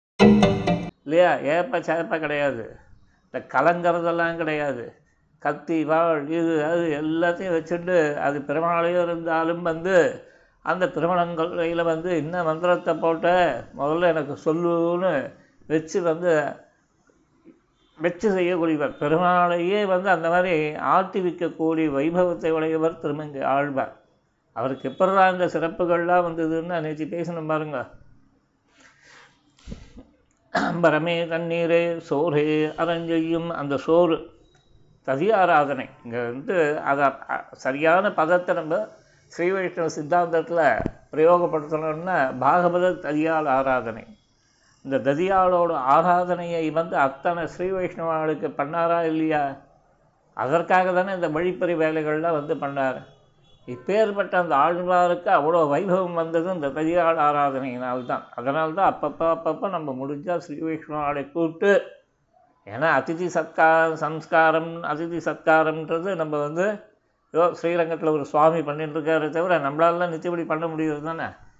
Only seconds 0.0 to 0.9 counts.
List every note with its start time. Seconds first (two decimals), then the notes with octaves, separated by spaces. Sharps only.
0.20 C2 G#2 C3 A#4 B4 C6
0.43 G2 D5 F#5 C6
0.67 F3 D4